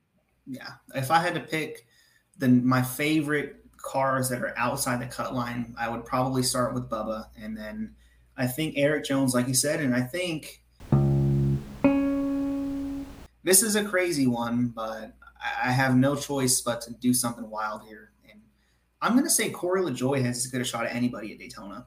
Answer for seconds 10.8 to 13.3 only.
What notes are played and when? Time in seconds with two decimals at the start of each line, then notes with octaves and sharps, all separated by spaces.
10.92 C#2
11.84 C#4